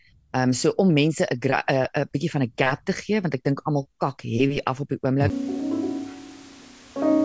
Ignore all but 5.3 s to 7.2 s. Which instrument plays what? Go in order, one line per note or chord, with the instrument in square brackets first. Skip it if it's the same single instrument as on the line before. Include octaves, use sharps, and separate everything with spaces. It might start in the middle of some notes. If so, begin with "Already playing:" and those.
Already playing: [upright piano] B3 C#4
F#4
C#4
D#4
E4
F#4
C#4
D#4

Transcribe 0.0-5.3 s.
Ehm um, so om mense 'n 'n bietjie van 'n gap te gee want ek dink almal kak heavy af op die oomblik.